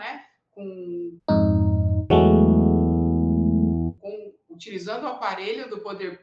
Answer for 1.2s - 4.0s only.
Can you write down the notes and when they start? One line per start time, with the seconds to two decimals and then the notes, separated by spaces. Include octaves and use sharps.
1.28 F2 G#2 D#4
2.10 E2 F#3 G#3 A3 F#4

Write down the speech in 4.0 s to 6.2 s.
com, utilizando o aparelho do poder